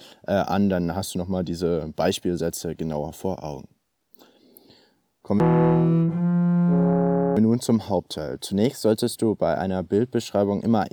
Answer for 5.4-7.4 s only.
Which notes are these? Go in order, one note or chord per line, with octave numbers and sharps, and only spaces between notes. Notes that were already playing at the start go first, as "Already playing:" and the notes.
Already playing: B2 E3
F3
C#3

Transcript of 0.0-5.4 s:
äh, an, dann hast du nochmal diese Beispielsätze genauer vor Augen. Kommen